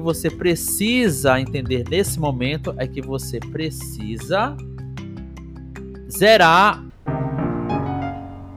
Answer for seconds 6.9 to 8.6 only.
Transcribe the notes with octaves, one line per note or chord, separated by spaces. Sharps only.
C#2 C3 D#3
A#1 A#2
F#1 F#2 C#3 G#5
F#5
F5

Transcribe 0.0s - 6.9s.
você precisa entender nesse momento é que você precisa zerar